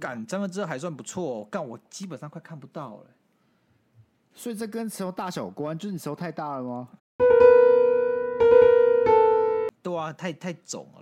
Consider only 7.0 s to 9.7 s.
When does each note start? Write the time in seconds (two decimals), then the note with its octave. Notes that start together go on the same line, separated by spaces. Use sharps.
7.20 B4
7.30 A#4
7.40 B4
8.40 A#4
8.51 B4
8.62 A#4
9.06 A4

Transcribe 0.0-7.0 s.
干三分之二还算不错，干我基本上快看不到了。所以这跟舌头大小有关，就是你舌头太大了吗？